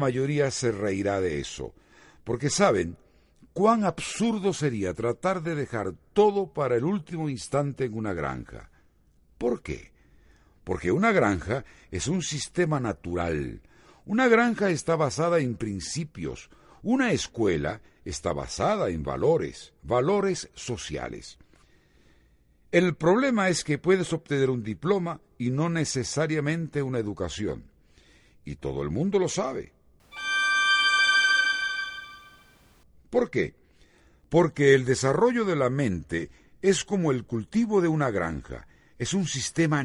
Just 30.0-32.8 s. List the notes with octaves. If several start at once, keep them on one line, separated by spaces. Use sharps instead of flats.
D6 G6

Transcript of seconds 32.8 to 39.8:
¿Por qué? Porque el desarrollo de la mente es como el cultivo de una granja, es un sistema